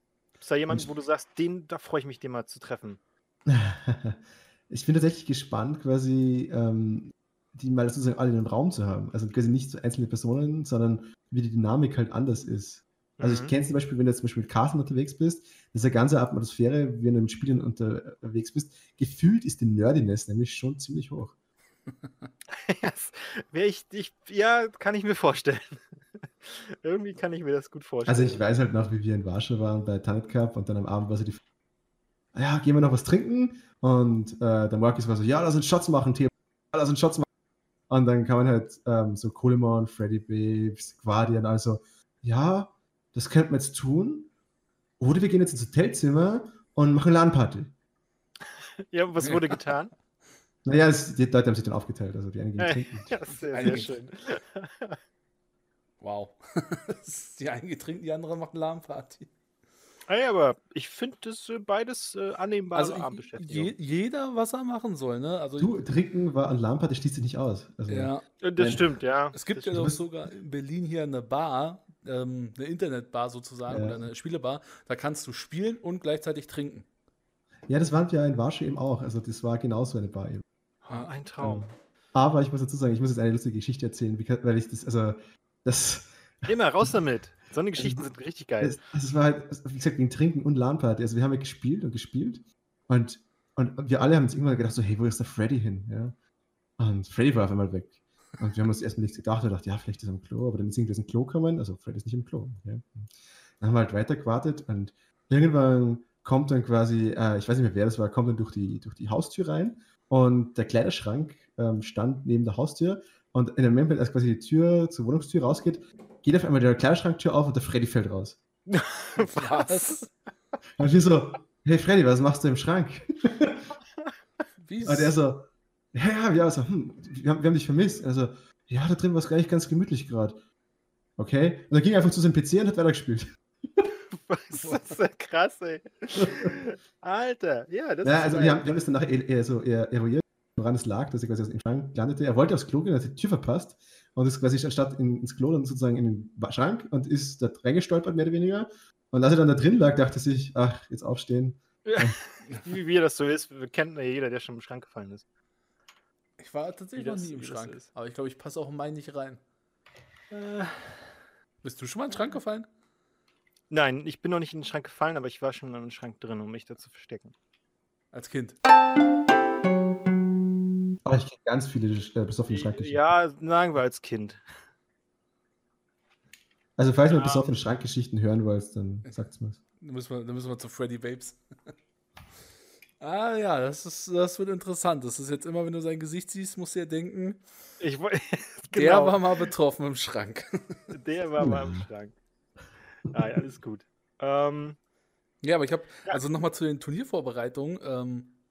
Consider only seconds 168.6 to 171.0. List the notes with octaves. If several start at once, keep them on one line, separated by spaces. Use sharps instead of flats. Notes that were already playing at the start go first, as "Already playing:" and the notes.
C4 A5
D4 F5
C4 E4 G4 A4
F#3 C#5
F#3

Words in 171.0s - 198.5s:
Aber ich kenne ganz viele äh, besoffene Schrankgeschichten. Ja, sagen wir als Kind. Also falls ihr Ja. mal besoffene Schrankgeschichten hören wollt, dann sagt's mal. Dann müssen wir, dann müssen wir zu Freddy Babes. ah ja, das, ist, das wird interessant. Das ist jetzt immer, wenn du sein Gesicht siehst, musst du dir denken, Ich woll- der genau, war mal betroffen im Schrank. der war mal im. Schrank. Ah, ja, alles gut. Ähm, ja, aber ich habe, Ja. also nochmal zu den Turniervorbereitungen, ähm,